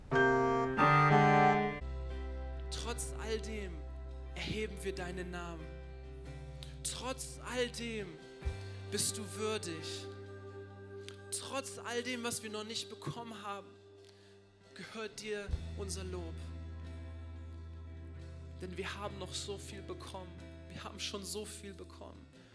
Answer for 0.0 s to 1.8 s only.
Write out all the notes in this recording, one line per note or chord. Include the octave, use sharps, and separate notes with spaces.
C3 A#3 G6
D3 G4 A#4 A5 D#6
G#3 G4 A4 F#5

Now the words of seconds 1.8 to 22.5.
Trotz all dem erheben wir deinen Namen. Trotz all dem bist du würdig. Trotz all dem, was wir noch nicht bekommen haben, gehört dir unser Lob. Denn wir haben noch so viel bekommen. Wir haben schon so viel bekommen.